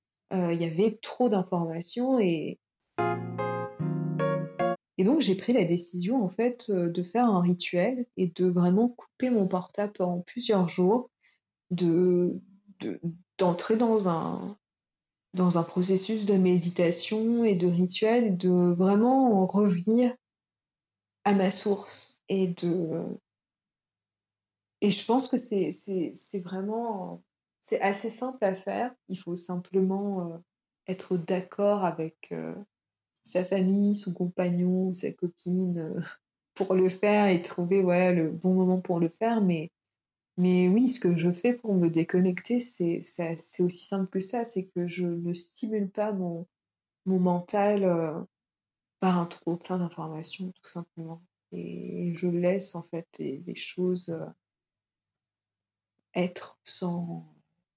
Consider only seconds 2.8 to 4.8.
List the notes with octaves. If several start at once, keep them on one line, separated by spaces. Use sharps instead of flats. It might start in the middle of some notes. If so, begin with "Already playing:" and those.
A#2 F3 C4 F4 F#4 G#4
G#4 C5
D#3 F#3 C4 F4
A#4 C#5
F3 A#3 F4 C#5 F5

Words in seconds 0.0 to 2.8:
Il y avait trop d'informations et,